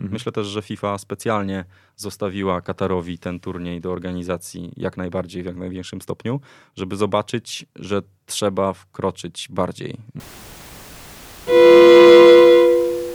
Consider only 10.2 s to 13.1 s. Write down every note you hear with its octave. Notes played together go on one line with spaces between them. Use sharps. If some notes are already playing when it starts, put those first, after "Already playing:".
F4 B4